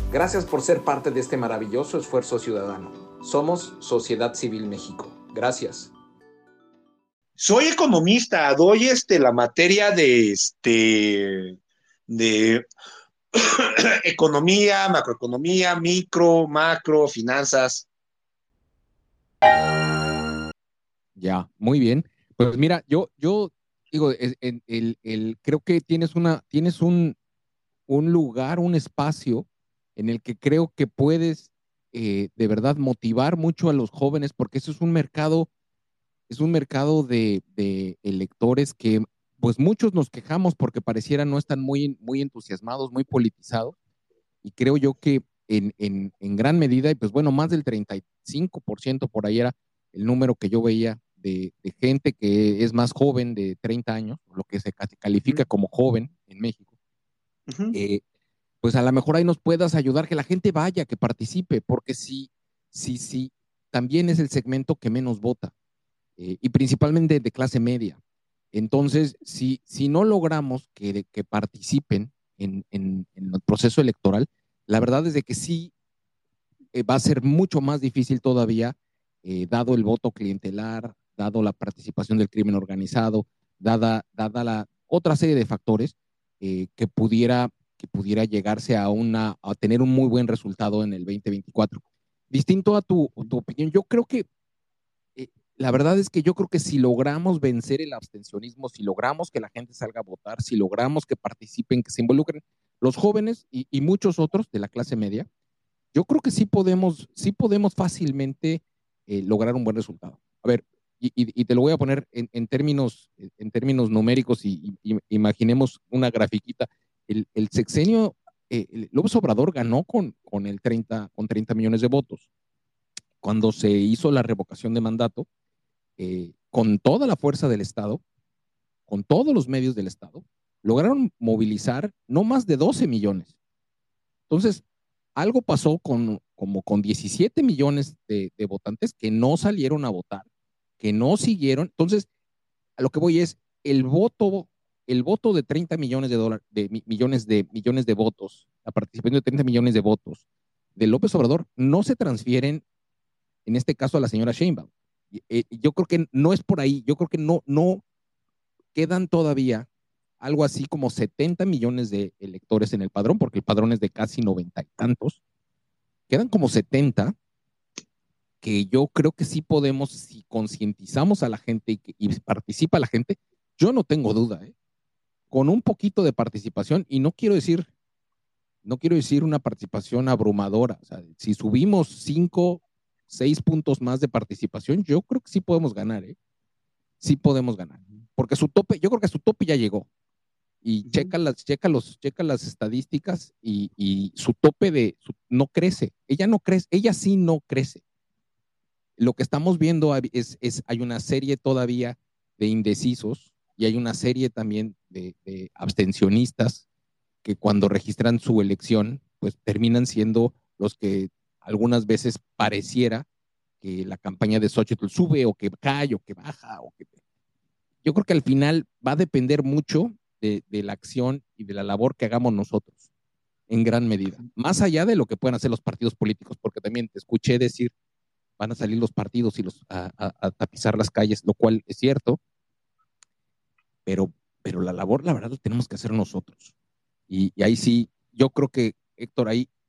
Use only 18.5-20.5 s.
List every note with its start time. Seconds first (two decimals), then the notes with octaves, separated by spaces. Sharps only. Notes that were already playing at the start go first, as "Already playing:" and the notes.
19.42 D#2 D#5 G5 G#5 F6 A#6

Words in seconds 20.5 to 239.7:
Ya, muy bien. Pues mira, yo, yo digo, el, el, creo que tienes una, tienes un, un, lugar, un espacio en el que creo que puedes eh, de verdad motivar mucho a los jóvenes, porque eso es un mercado, es un mercado de, de, electores que, pues muchos nos quejamos porque pareciera no están muy, muy entusiasmados, muy politizados y creo yo que en, en, en gran medida, y pues bueno, más del 35% por ahí era el número que yo veía de, de, gente que es más joven de 30 años, lo que se califica como joven en México, eh, pues a lo mejor ahí nos puedas ayudar, que la gente vaya, que participe, porque sí, sí, sí, también es el segmento que menos vota, eh, y principalmente de clase media. Entonces, si, si no logramos que, que participen en, en, el proceso electoral, la verdad es de que sí eh, va a ser mucho más difícil todavía, eh, dado el voto clientelar, dado la participación del crimen organizado, dada, dada la otra serie de factores eh, que, pudiera, que pudiera llegarse a, una, a tener un muy buen resultado en el 2024. Distinto a tu, tu opinión, yo creo que la verdad es que yo creo que si logramos vencer el abstencionismo, si logramos que la gente salga a votar, si logramos que participen, que se involucren los jóvenes y, muchos otros de la clase media, yo creo que sí podemos, sí podemos fácilmente eh, lograr un buen resultado. A ver, y, te lo voy a poner en, términos, en términos numéricos y, imaginemos una grafiquita. El, sexenio, eh, López Obrador ganó con, con, el 30, con 30 millones de votos. Cuando se hizo la revocación de mandato, eh, con toda la fuerza del Estado, con todos los medios del Estado, lograron movilizar no más de 12 millones. Entonces, algo pasó con como con 17 millones de, votantes que no salieron a votar, que no siguieron. Entonces, a lo que voy es el voto, el voto de 30 millones de dólares, de millones de millones de votos, la participación de 30 millones de votos de López Obrador no se transfieren, en este caso a la señora Sheinbaum. Eh, yo creo que no es por ahí, yo creo que no, no quedan todavía algo así como 70 millones de electores en el padrón, porque el padrón es de casi noventa y tantos. Quedan como 70 que yo creo que sí podemos, si concientizamos a la gente y, participa la gente, yo no tengo duda, ¿eh? con un poquito de participación, y no quiero decir, no quiero decir una participación abrumadora, o sea, si subimos cinco seis puntos más de participación, yo creo que sí podemos ganar, ¿eh? Sí podemos ganar. Porque su tope, yo creo que su tope ya llegó. Y checa, las, checa, los, checa las estadísticas y, su tope de no crece. Ella no crece, ella sí no crece. Lo que estamos viendo es, es hay una serie todavía de indecisos y hay una serie también de, de abstencionistas que cuando registran su elección, pues terminan siendo los que algunas veces pareciera que la campaña de Xochitl sube o que cae o que baja o que... Yo creo que al final va a depender mucho de, la acción y de la labor que hagamos nosotros, en gran medida. Más allá de lo que puedan hacer los partidos políticos, porque también te escuché decir, van a salir los partidos y los, a, tapizar las calles, lo cual es cierto, pero, pero la labor, la verdad, la tenemos que hacer nosotros. Y, y ahí sí, yo creo que, Héctor, ahí